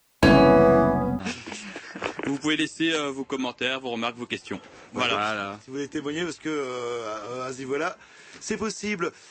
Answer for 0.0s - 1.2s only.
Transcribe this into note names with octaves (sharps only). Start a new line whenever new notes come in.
F#1 C2 E3 B3 C#4